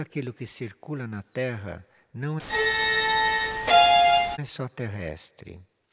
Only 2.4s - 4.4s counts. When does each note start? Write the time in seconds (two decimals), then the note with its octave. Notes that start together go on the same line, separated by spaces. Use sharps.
2.50 A4 A#6
3.68 F5 G#5